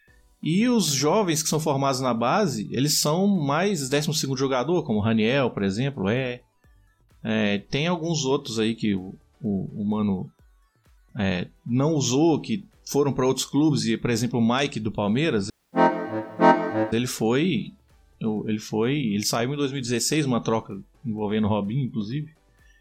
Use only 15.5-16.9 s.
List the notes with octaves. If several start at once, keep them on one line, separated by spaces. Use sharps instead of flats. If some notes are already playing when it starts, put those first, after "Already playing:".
F3 A3 C4 D#4
A2
F3 A3 C4 D#4
A2